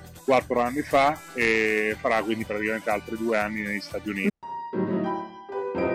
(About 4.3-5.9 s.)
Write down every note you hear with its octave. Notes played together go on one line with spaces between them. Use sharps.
A#5
A2 D#3 F#3 G3
F#3 A3 D#4 E4
G5 B5
G4 B4
D#1 C4 E4 B4 D#5 D7